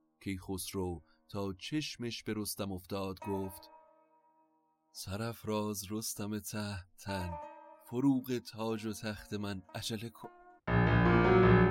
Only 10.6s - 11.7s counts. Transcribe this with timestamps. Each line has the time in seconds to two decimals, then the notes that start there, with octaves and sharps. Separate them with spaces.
10.68 A#1
10.87 A#1
11.05 A#2
11.24 F#3
11.43 A#1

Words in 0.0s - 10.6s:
کیخسرو تا چشمش به رستم افتاد گفت راز رستم تن فروغ تاج و تخت من عجله کن.